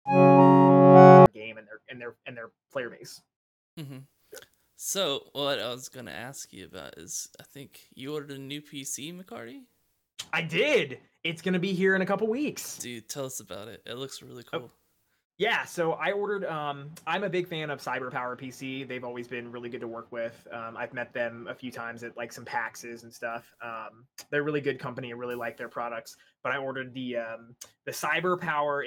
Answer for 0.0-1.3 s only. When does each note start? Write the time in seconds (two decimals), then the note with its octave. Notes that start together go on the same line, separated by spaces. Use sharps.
0.08 C#3 F#3 C#4 G#5
0.38 A#5
0.95 F#5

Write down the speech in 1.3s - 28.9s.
game and their and their and their player base. Mm-hmm. So, what I was going to ask you about is I think you ordered a new PC, McCarty? I did. It's gonna be here in a couple weeks. Dude, tell us about it. It looks really Oh, cool. Yeah, so I ordered. Um, I'm a big fan of CyberPower PC. They've always been really good to work with. Um, I've met them a few times at like some PAXs and stuff. Um, they're a really good company. I really like their products. But I ordered the um, the CyberPower.